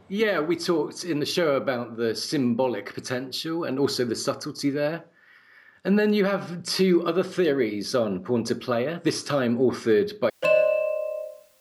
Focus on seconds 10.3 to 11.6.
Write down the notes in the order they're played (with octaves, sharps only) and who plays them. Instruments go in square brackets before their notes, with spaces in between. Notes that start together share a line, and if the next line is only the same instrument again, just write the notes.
[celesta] C5 D5 D#5 C6 E7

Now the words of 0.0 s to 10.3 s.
Yeah, we talked in the show about the symbolic potential and also the subtlety there. And then you have two other theories on Pawn to Player, this time authored by